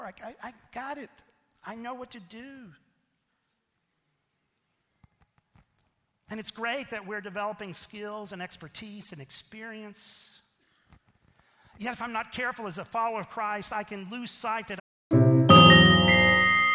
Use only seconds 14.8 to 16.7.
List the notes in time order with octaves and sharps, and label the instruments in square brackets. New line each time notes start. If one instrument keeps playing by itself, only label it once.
[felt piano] C3 E4
[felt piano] G#1 E2 F#3 [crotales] D#6 G7
[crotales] D#6 A#6
B6 C7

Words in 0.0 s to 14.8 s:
I, I, I got it. I know what to do. And it's great that we're developing skills and expertise and experience. Yet, if I'm not careful as a follower of Christ, I can lose sight that